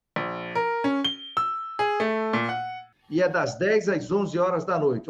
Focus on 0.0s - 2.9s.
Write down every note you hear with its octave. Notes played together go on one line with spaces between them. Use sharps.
A#1
A#4
C#4
G7
E6
G#4
A3
A#2
F#5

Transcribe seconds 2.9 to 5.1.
e é das 10 às 11 horas da noite.